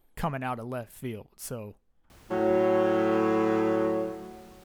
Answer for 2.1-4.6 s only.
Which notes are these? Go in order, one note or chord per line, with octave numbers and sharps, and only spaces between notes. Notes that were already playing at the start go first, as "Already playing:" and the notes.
A2 F#3